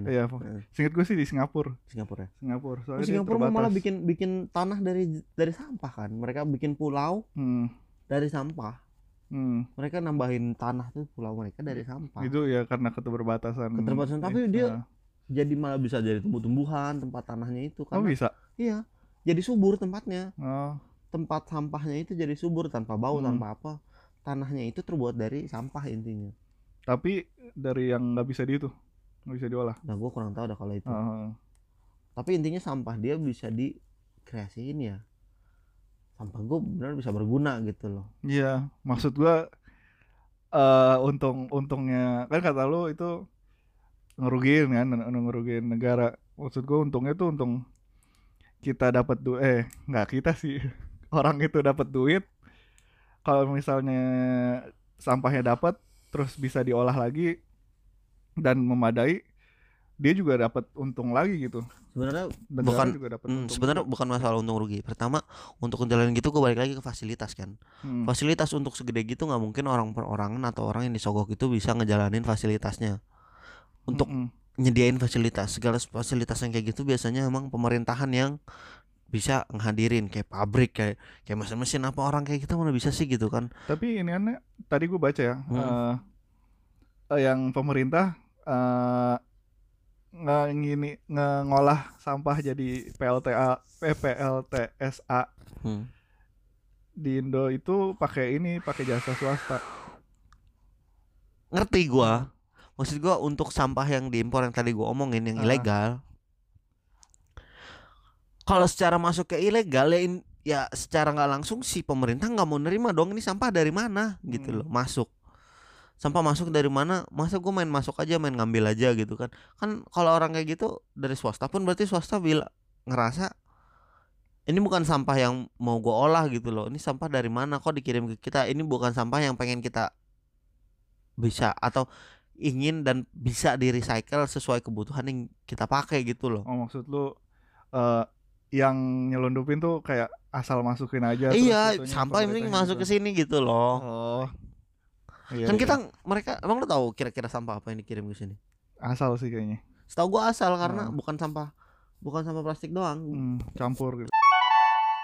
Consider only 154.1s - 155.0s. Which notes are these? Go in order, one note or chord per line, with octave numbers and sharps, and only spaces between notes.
A5
C#6
F#5
B5
A5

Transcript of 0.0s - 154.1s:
Iya, Eh, singkat gue sih di Singapura Singapura ya. Singapura Oh, soalnya dia Singapura malah bikin bikin tanah dari dari sampah kan. Mereka bikin pulau hmm, dari sampah. hmm. Mereka nambahin tanah tuh pulau mereka dari sampah. itu ya karena keterbatasan Keterbatasan, tapi Eh, dia nah. Jadi malah bisa jadi tumbuh-tumbuhan tempat tanahnya itu oh karena bisa iya. Jadi subur tempatnya. oh Tempat sampahnya itu jadi subur tanpa bau, Hmm. tanpa apa. Tanahnya itu terbuat dari sampah intinya. tapi dari yang nggak bisa di itu nggak bisa diolah Nah, gua kurang tahu dah kalau itu. Oh, Tapi intinya sampah dia bisa dikreasiin ya. Sampah gue benar bisa berguna gitu loh. Iya, maksud gua eh untung untungnya kan kata lu itu ngerugiin kan, ngerugiin negara. Maksud gua untungnya tuh untung kita dapat duit eh nggak kita sih orang itu dapat duit. Kalau misalnya sampahnya dapat terus bisa diolah lagi dan memadai, dia juga dapat untung lagi gitu. Sebenarnya bukan juga dapat hmm, untung. sebenarnya bukan masalah untung rugi. Pertama untuk ngejalanin gitu gue balik lagi ke fasilitas kan. Hmm. Fasilitas untuk segede gitu nggak mungkin orang perorangan atau orang yang disogok itu bisa ngejalanin fasilitasnya. Untuk Mm-mm. nyediain fasilitas segala fasilitas yang kayak gitu biasanya emang pemerintahan yang bisa ngehadirin kayak pabrik kayak kayak mesin-mesin apa orang kayak kita mana bisa sih gitu kan Tapi ini aneh, tadi gue baca ya, Hmm. eh, yang pemerintah eh nge ngini nge- ngolah sampah jadi PLTA, eh, PLTSA hmm. di Indo itu pakai ini, pakai jasa swasta. ngerti gua maksud gua untuk sampah yang diimpor yang tadi gua omongin yang Ah. ilegal kalau secara masuk ke ilegal ya, in- ya secara nggak langsung si pemerintah nggak mau nerima dong ini sampah dari mana gitu Hmm. loh masuk sampah masuk dari mana masa gue main masuk aja main ngambil aja gitu kan. Kan kalau orang kayak gitu dari swasta pun berarti swasta bila ngerasa ini bukan sampah yang mau gue olah gitu loh. Ini sampah dari mana? Kok dikirim ke kita? Ini bukan sampah yang pengen kita bisa atau ingin dan bisa di recycle sesuai kebutuhan yang kita pakai gitu loh. Oh maksud lu eh yang nyelundupin tuh kayak asal masukin aja. iya sampah yang penting pemerintahnya masuk ke sini gitu loh. Oh. Iya, kan iya. kita mereka emang lu tahu kira-kira sampah apa yang dikirim ke sini asal sih kayaknya. setahu gua asal karena Oh. bukan sampah bukan sampah plastik doang Hmm, campur gitu.